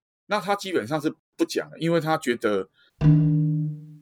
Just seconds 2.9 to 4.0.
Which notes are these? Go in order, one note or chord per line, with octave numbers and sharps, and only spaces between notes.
D#3 D4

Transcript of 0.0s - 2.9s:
那他基本上是不讲的，因为他觉得